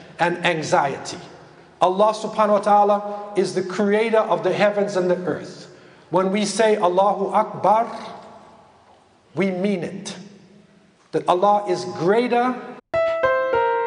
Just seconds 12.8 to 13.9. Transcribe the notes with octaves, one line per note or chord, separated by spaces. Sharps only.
E5
C5
A#4